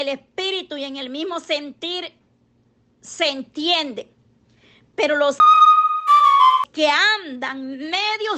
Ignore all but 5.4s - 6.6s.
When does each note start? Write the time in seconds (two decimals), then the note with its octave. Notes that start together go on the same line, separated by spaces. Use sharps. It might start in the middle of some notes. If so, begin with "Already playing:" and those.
Already playing: D#6
6.08 D6
6.24 C#6
6.39 C6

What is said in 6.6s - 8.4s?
que andan medio